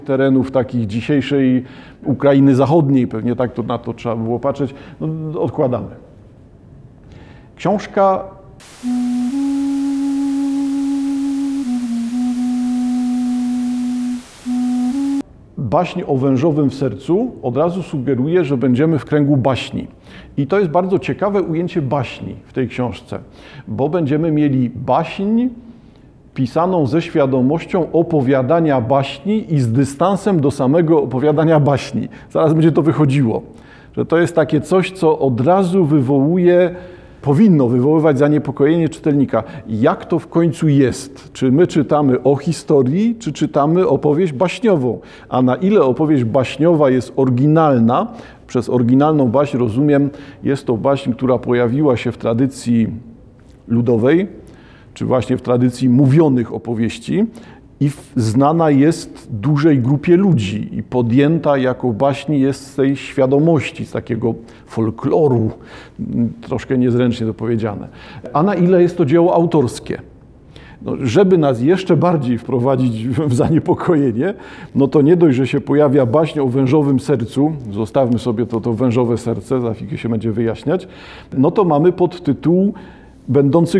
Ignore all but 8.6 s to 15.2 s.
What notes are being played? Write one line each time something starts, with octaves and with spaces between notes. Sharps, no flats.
B3
C#4
B3
B3
A#3
B3
B3
B3
C#4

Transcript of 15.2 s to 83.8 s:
Baśń o wężowym w sercu od razu sugeruje, że będziemy w kręgu baśni. I to jest bardzo ciekawe ujęcie baśni w tej książce, bo będziemy mieli baśń pisaną ze świadomością opowiadania baśni i z dystansem do samego opowiadania baśni. Zaraz będzie to wychodziło, że to jest takie coś, co od razu wywołuje powinno wywoływać zaniepokojenie czytelnika. Jak to w końcu jest? Czy my czytamy o historii, czy czytamy opowieść baśniową? A na ile opowieść baśniowa jest oryginalna, przez oryginalną baśń rozumiem, jest to baśń, która pojawiła się w tradycji ludowej, czy właśnie w tradycji mówionych opowieści, i znana jest dużej grupie ludzi i podjęta jako baśni jest z tej świadomości, z takiego folkloru, troszkę niezręcznie to powiedziane. A na ile jest to dzieło autorskie? No, żeby nas jeszcze bardziej wprowadzić w zaniepokojenie, no to nie dość, że się pojawia baśń o wężowym sercu, zostawmy sobie to, to wężowe serce, za chwilę się będzie wyjaśniać, no to mamy podtytuł będący